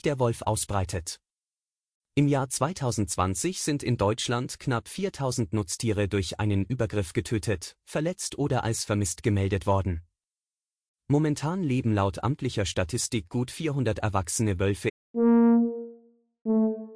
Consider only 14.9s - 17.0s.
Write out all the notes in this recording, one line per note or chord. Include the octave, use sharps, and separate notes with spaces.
A#3
A3